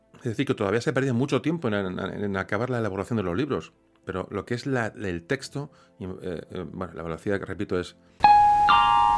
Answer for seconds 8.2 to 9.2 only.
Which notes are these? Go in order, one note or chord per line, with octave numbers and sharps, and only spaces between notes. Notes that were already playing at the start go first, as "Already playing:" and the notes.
G#5
G#5 A#5 C6 D6 F6